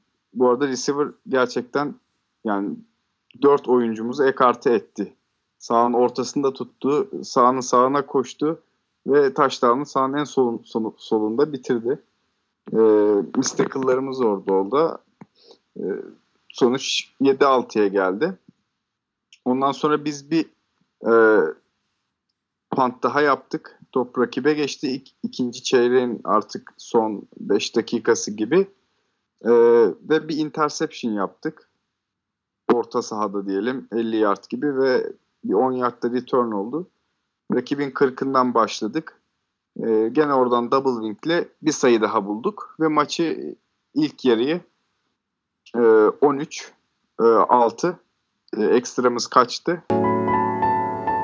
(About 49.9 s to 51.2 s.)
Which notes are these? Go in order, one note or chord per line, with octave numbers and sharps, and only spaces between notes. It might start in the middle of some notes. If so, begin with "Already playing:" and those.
Already playing: A2 F#3 C#4 G#5
B5
B5
A5
A5
A5